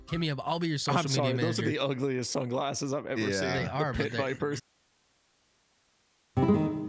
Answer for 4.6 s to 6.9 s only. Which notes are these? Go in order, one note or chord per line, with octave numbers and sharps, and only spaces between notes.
C3
E4
G#3
D#3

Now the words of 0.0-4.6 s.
hit me up. I'll be your social I'm media sorry, manager. those are the ugliest sunglasses I've ever Yeah. seen. they the are, the but pit they, vipers.